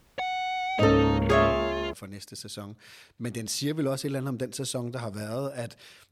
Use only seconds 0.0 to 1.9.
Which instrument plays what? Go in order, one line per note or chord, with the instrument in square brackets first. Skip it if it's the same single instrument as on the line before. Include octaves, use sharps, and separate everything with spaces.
[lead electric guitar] F#5
[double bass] C#2 A#3 [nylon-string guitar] G#2 C#4 [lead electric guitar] D#4 [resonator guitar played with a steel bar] A4 D#5
[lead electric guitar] F4 [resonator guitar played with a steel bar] G#4 C#5 E5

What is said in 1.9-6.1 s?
for næste sæson. Men den siger vel også et eller andet om den sæson, der har været, at